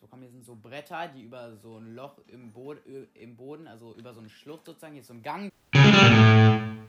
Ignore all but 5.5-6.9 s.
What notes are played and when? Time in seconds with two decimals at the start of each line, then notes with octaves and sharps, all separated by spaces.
5.75 C#3
5.84 G#3
5.93 G3
6.02 A#2
6.11 A2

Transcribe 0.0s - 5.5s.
bekommen. Hier sind so Bretter, die über so ein Loch im, Bo im Boden, also über so eine Schlucht sozusagen, hier ist so ein Gang,